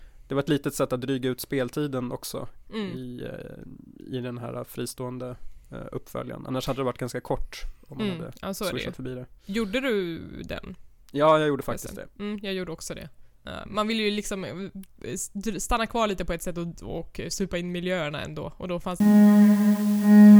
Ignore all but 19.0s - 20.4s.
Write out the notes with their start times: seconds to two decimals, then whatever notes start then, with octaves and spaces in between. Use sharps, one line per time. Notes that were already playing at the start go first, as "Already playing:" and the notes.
Already playing: G#3
20.01 G#3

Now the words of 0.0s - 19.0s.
det var ett litet sätt att dryga ut speltiden också mm. i, uh, i den här fristående Eh, uppföljaren. Annars hade det varit ganska kort om man mm, hade ja, swishat förbi det. Gjorde du den? Ja, jag gjorde faktiskt det. Mm, jag gjorde också det. Uh, man vill ju liksom eh, stanna kvar lite på ett sätt och, och supa in miljöerna ändå och då fanns